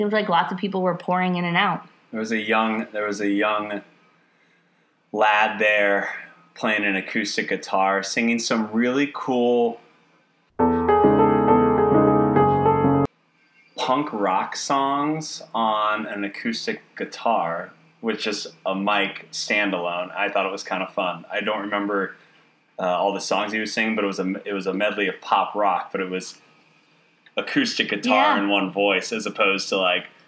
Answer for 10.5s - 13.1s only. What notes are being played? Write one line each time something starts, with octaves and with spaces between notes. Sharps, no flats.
E2 A4
G#4
C#3 G#3 D#4
A4
E2 A4
G#4
C#3 G#3 D#4
G#4
F#1 G#4
A4
C#3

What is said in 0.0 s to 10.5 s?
seems like lots of people were pouring in and out. There was a young there was a young lad there playing an acoustic guitar, singing some really cool